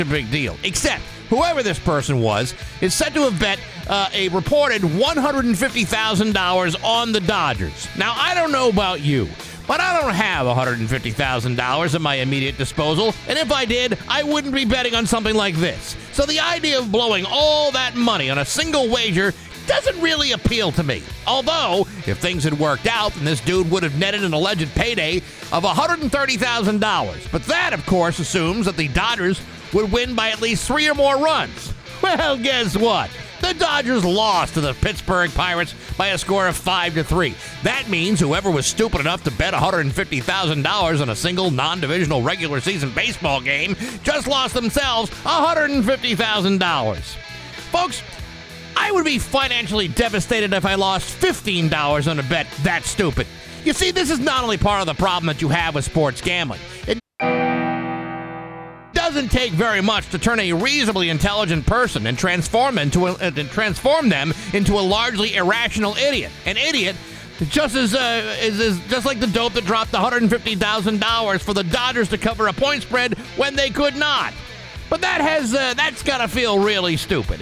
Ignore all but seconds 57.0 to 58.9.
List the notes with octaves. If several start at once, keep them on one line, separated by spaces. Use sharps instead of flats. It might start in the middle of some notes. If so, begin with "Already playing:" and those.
B1 E3 B3 D#5 G5 D7